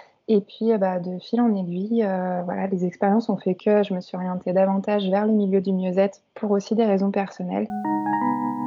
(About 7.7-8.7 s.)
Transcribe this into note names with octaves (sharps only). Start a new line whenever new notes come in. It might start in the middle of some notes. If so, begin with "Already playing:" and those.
Already playing: G#3 F#5
D#4 A#5
G#5
A#5
B3 B5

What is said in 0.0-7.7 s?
Et puis, euh, bah, de fil en aiguille, euh, voilà, les expériences ont fait que je me suis orientée davantage vers le milieu du mieux-être pour aussi des raisons personnelles.